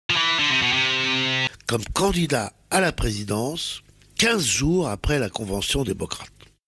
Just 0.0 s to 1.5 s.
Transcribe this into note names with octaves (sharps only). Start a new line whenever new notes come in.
F3
E3
D3
C3
B2
C3